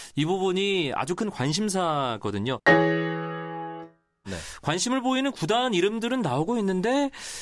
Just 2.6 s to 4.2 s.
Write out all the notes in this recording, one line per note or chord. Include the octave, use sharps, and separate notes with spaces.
E3 G#4 C#5 A#6